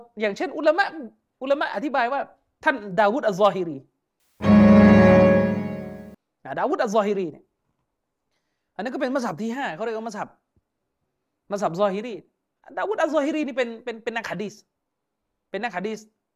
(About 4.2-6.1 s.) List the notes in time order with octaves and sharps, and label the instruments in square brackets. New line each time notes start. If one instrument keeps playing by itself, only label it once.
[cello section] D2 G#2 F#3 C#5